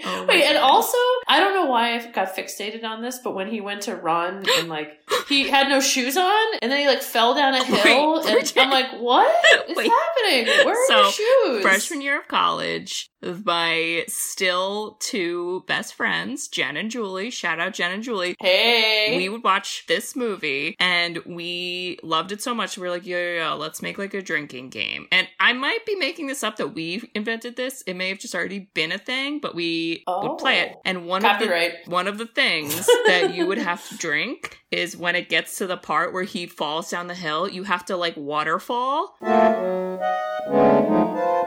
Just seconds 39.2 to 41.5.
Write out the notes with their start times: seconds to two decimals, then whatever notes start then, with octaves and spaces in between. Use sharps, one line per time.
39.23 A3 A#3 F4 F#4 E5 A5
39.55 F#3
40.01 D#5 F#5
40.47 D3 G#3 A3 B3 C#4
40.85 F3 F#3 G#3 A3 D#4
41.14 F4 B4 C5 A5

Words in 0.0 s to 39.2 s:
Oh Wait, and also, I don't know why I got fixated on this, but when he went to run and like he had no shoes on, and then he like fell down a hill, Wait, and. I'm like, what is Wait. happening? Where are So, your shoes? freshman year of college with my still two best friends, Jen and Julie. Shout out Jen and Julie. Hey, We would watch this movie and we loved it so much. We were like, yo, yo, yo, let's make like a drinking game. And I I might be making this up that we invented this. It may have just already been a thing, but we Oh. would play it. Oh. And one Copyright. of the one of the things that you would have to drink is when it gets to the part where he falls down the hill, you have to like waterfall